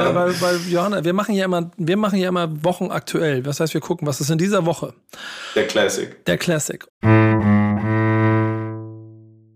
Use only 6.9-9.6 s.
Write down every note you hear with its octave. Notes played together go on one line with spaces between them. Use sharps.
A2
G#2
A2